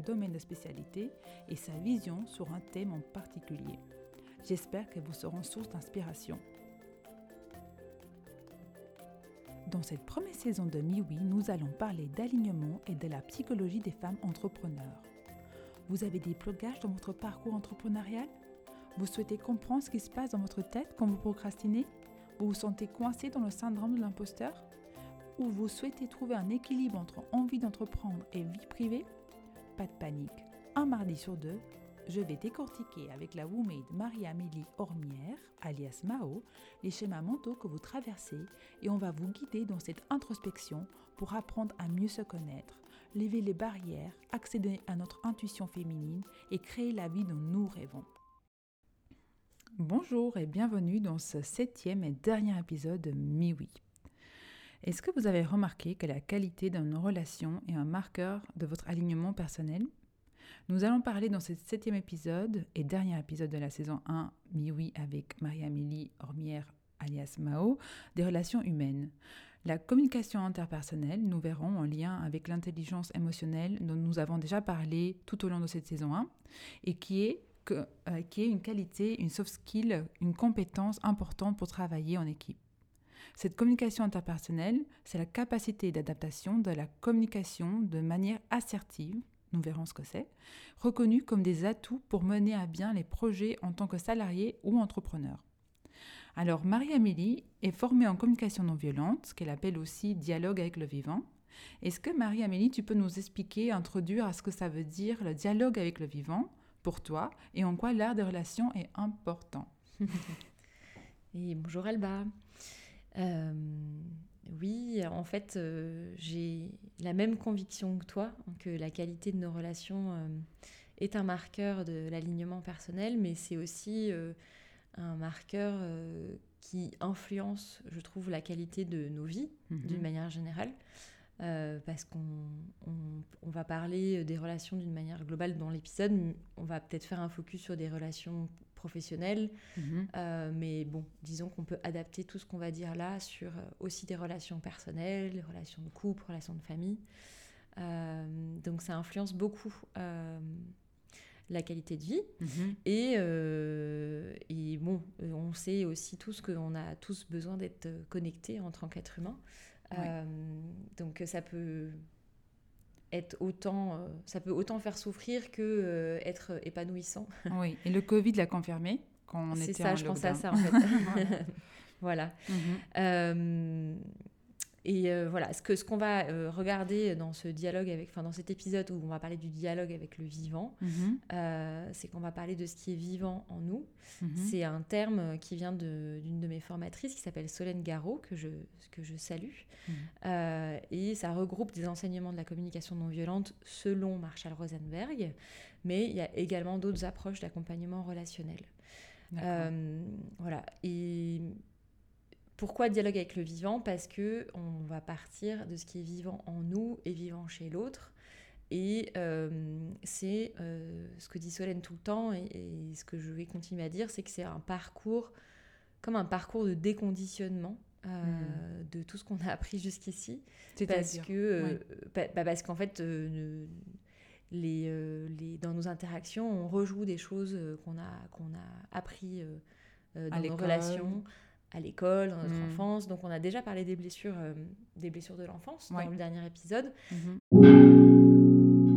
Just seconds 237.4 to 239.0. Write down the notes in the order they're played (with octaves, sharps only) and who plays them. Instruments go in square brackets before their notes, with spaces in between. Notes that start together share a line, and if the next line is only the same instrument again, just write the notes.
[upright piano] B2 F#3 C#4 G#4